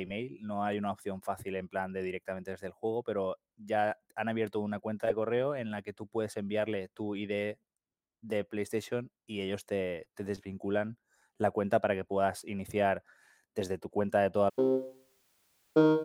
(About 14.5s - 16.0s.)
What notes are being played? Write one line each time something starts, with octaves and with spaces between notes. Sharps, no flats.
C3
D#3